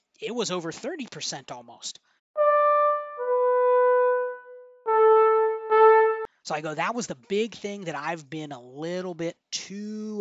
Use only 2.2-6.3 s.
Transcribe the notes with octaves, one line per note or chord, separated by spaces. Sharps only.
D5
B4
A4
A4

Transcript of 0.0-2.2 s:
it was over 30% almost.